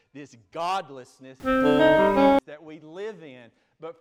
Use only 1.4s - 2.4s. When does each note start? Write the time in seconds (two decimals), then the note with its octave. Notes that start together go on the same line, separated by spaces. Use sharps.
1.44 C4
1.62 D3
1.79 D#4
1.96 G3
2.14 C#4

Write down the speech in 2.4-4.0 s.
that we live in. But